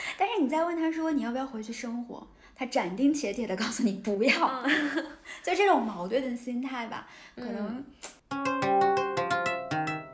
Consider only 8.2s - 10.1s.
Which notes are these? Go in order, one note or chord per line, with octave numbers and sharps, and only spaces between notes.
C#4
C5
G3
F#4
C5
F3
F4
E5
D#3
E5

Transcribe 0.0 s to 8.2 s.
但是你再问他说你要不要回去生活，他斩钉截铁的告诉你不要。就这种矛盾的心态吧，可能